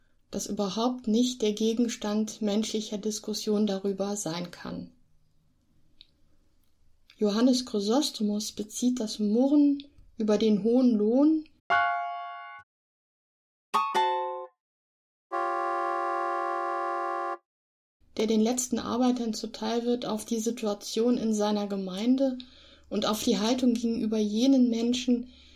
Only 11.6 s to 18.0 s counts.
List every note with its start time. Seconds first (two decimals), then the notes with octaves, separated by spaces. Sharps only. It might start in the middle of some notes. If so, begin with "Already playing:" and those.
11.70 F5 G#5 C#6 F6 F#6
13.74 A5 C#6 D#6
13.95 F#4 C5 A5
15.32 F4 G4 C#5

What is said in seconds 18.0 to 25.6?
der den letzten Arbeitern zuteil wird, auf die Situation in seiner Gemeinde und auf die Haltung gegenüber jenen Menschen,